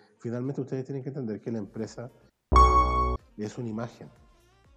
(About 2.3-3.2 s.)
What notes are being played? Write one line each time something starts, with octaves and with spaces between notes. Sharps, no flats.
B1 C#6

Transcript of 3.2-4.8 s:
es una imagen